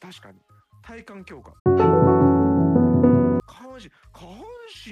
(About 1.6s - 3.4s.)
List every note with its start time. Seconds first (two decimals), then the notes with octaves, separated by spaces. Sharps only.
1.66 F#2 F#4
1.80 E3 A4
1.93 B4
2.02 F#2 F#4
2.20 F#2 C#4
2.39 A3
2.57 E3
2.75 F#2 B3
2.94 F#2
3.03 B3
3.13 F#2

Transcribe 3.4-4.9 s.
下半身下半